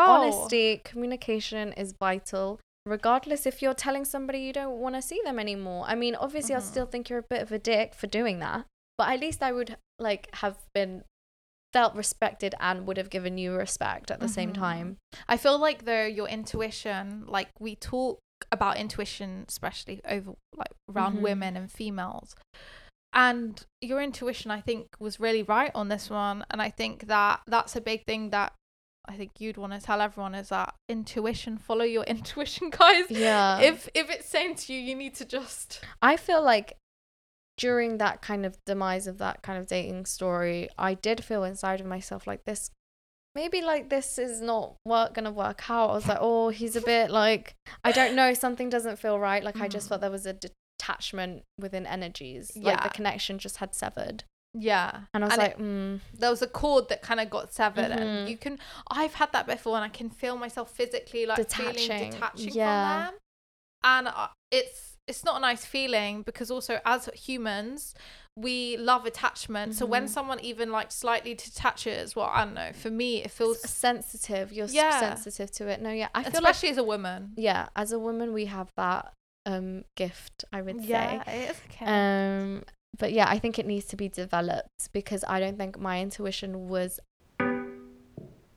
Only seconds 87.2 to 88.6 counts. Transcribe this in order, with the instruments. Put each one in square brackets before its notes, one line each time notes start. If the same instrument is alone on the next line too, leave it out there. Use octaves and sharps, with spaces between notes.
[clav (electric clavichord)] B3 G4 C#5